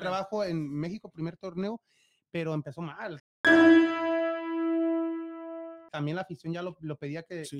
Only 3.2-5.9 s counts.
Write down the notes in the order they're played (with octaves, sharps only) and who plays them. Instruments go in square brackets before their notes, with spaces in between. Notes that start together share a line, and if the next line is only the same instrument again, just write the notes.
[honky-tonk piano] E4 G#6